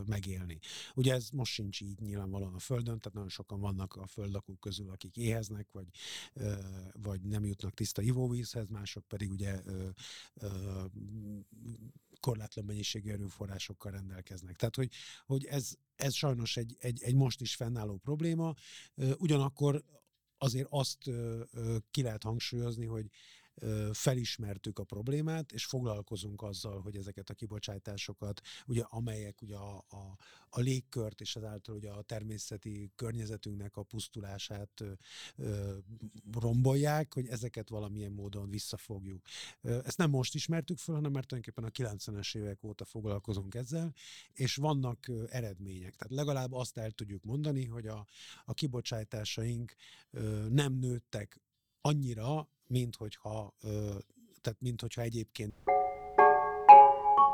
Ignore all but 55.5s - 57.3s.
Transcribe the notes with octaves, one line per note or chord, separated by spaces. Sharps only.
G#4 C#5 F#5
G#4 D5 F#5 A5 C#6
G#4 C#5 G#5 B5
C#6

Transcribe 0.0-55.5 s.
megélni. Ugye ez most sincs így nyilvánvalóan a Földön, tehát nagyon sokan vannak a földlakók közül, akik éheznek, vagy, vagy nem jutnak tiszta ivóvízhez, mások pedig ugye korlátlan mennyiségű erőforrásokkal rendelkeznek. Tehát, hogy, hogy ez, ez sajnos egy, egy, egy most is fennálló probléma, ugyanakkor azért azt ki lehet hangsúlyozni, hogy felismertük a problémát, és foglalkozunk azzal, hogy ezeket a kibocsátásokat, ugye, amelyek ugye a, a, a légkört és azáltal ugye a természeti környezetünknek a pusztulását ö, rombolják, hogy ezeket valamilyen módon visszafogjuk. Ezt nem most ismertük föl, hanem mert tulajdonképpen a 90-es évek óta foglalkozunk ezzel, és vannak eredmények. Tehát legalább azt el tudjuk mondani, hogy a, a kibocsátásaink ö, nem nőttek annyira, mint hogyha, tehát mint hogyha egyébként